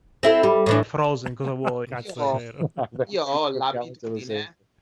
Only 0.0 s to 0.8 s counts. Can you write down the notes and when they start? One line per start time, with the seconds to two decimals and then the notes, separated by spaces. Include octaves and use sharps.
0.23 C4 E4 A4
0.43 G3
0.66 A2 E3 D4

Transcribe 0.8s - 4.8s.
Frozen, cosa vuoi? Cazzo, Io- è vero. io ho l'abitudine